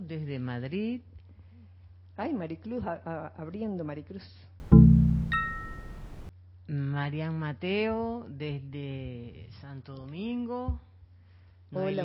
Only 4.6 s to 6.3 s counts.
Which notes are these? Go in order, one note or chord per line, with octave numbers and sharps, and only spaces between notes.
C#2 C3 E3 A3
E6 A#6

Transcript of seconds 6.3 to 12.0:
Marian Mateo desde Santo Domingo. Hola,